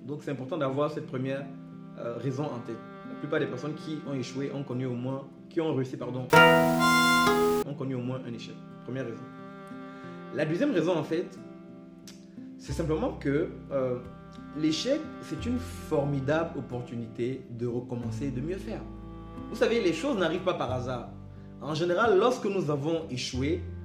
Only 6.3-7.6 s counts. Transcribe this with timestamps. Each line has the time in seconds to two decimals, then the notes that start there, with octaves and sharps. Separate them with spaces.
6.33 E3 B3 A#4
6.79 F5 C6
7.27 G#4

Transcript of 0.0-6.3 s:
Donc c'est important d'avoir cette première euh, raison en tête. La plupart des personnes qui ont échoué ont connu au moins, qui ont réussi, pardon,